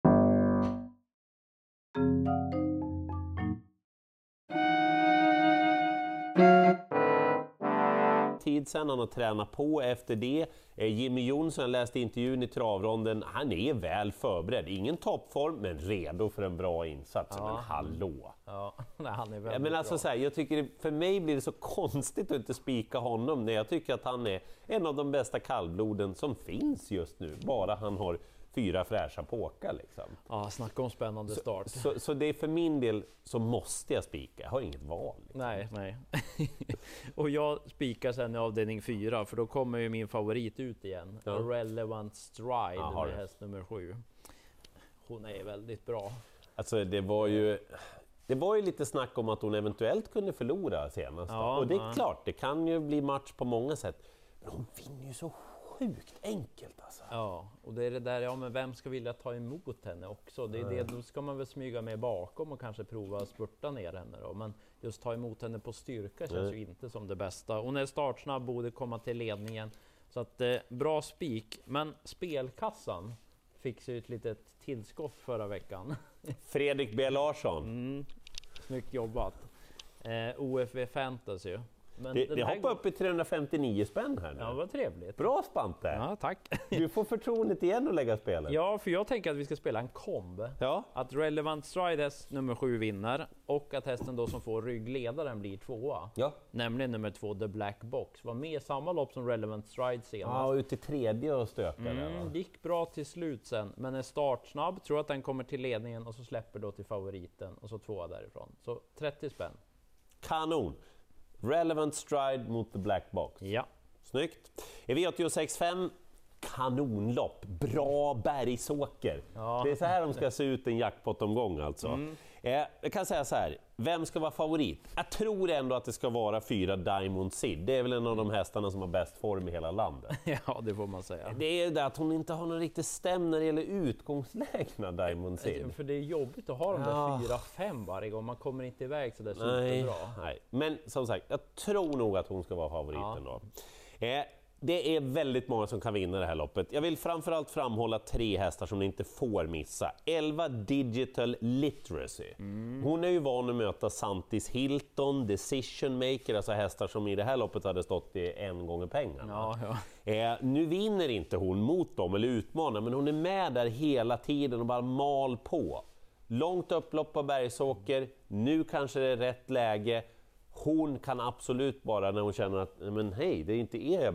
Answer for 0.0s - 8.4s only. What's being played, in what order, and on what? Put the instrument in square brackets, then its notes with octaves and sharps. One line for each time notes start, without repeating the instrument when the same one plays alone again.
[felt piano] G1
[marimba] F#2 C#3 F3 C4 G#4 A#5
D5 F5 F#5 D#6 F6
D#4 C5
F2
F2 D6
A2 F#3 A#3 D#4
[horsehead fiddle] D#4 F#5
F#3 F5
[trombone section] A2 D3 D#3 C4 B4
D3 G3 A3 B3 D4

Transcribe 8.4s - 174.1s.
tid sedan. Han har tränat på efter det. Eh, Jimmy Jonsson, jag läste intervjun i travronden, han är väl förberedd. Ingen toppform, men redo för en bra insats. Men hallå! Ja, nej, han är Ja, väldigt men alltså, bra. så här, jag tycker, det- för mig blir det så konstigt att inte spika honom när jag tycker att han är en av de bästa kallbloden som finns just nu. Bara han har fyra fräscha påkar. Liksom. Ja, snacka om spännande start. Så, så det är för min del så måste jag spika, jag har inget val. Liksom. Nej, nej. och jag spikar sen i avdelning fyra, för då kommer ju min favorit ut igen. Ja. Relevant Stride Ja, har med häst nummer sju. Hon är väldigt bra. Alltså det var ju... Det var ju lite snack om att hon eventuellt kunde förlora senast. Ja, och det är ja. klart, det kan ju bli match på många sätt. Men hon vinner ju så sjukt enkelt alltså. Ja, och det är det där, ja men vem ska vilja ta emot henne också? Det är det, då ska man väl smyga med bakom och kanske prova att spurta ner henne då. Men just ta emot henne på styrka känns Nej. ju inte som det bästa. Hon är startsnabb, borde komma till ledningen. Så att eh, bra spik. Men spelkassan fick sig ett litet tillskott förra veckan. Fredrik B Larsson, Mm, snyggt jobbat. Eh, OFV Fantasy. Men det, det hoppar upp i 359 spänn här nu. Ja, vad trevligt. Bra Spante! Ja, tack. Du får förtroendet igen att lägga spelet. Ja, för jag tänker att vi ska spela en komb. Ja. Att Relevant Stride häst nummer sju vinner och att hästen då som får ryggledaren blir tvåa. Ja. Nämligen nummer två, The Black Box. Var med i samma lopp som Relevant Stride Ja, senast. och ut i tredje och stökade. Mm, gick bra till slut sen, men är startsnabb. Tror att den kommer till ledningen och så släpper då till favoriten och så tvåa därifrån. Så 30 spänn. Kanon! Relevant stride mot the black box. Ja. Snyggt! I V86.5 kanonlopp, bra bergsåker. Ja. Det är så här de ska se ut en jackpot-omgång alltså. Eh, jag kan säga så här, vem ska vara favorit? Jag tror ändå att det ska vara fyra Diamond Sid. Det är väl en av de hästarna som har bäst form i hela landet. ja, det får man säga. Det är det att hon inte har någon riktig stäm när det gäller utgångslägena, Diamond Sid. För det är jobbigt att ha de där Ja. fyra, fem varje gång. Man kommer inte iväg så där Nej, superbra. nej, men som sagt, jag tror nog att hon ska vara favoriten då. Eh, det är väldigt många som kan vinna det här loppet. Jag vill framförallt framhålla tre hästar som ni inte får missa. 11 Digital Literacy. Mm. Hon är ju van att möta Santis Hilton, Decision Maker, alltså hästar som i det här loppet hade stått i en gånger pengarna. Ja, ja. Eh, nu vinner inte hon mot dem eller utmanar, men hon är med där hela tiden och bara mal på. Långt upplopp på Bergsåker, nu kanske det är rätt läge. Hon kan absolut bara när hon känner att men hej, det är inte er jag